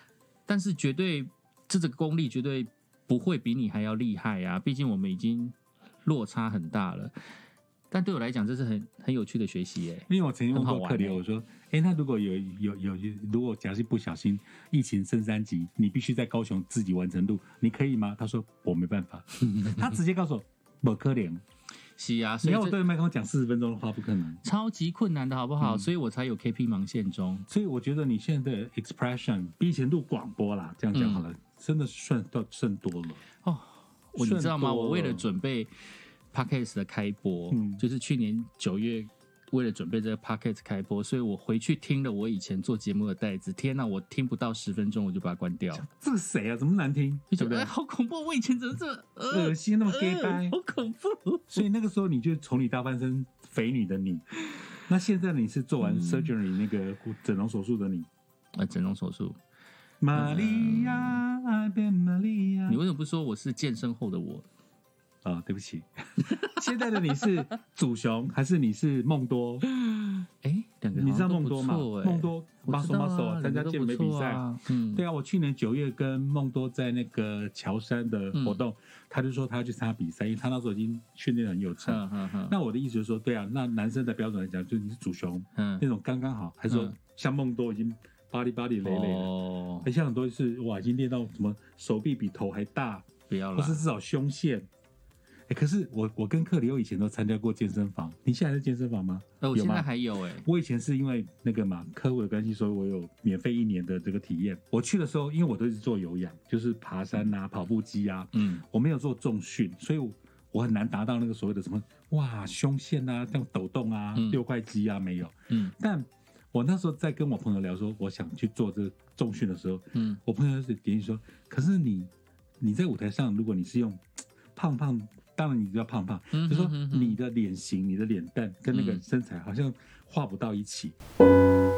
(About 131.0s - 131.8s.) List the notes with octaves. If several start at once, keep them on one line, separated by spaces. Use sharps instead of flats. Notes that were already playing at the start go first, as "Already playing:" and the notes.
F#2 B4